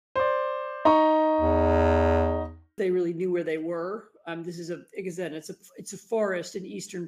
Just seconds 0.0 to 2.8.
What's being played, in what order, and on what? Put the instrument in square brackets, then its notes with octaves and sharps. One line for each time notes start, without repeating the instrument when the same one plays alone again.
[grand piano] C5 D5
D#4 A#5 C#6
[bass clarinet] E2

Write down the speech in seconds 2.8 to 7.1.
they really knew where they were. Um, this is a again, it's a it's a forest in eastern